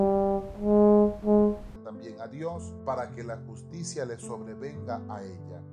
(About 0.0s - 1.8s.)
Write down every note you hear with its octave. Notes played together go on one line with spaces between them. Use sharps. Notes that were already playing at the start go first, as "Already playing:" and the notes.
Already playing: G3
G#3
G#3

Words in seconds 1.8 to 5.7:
también a Dios para que la justicia le sobrevenga a ella.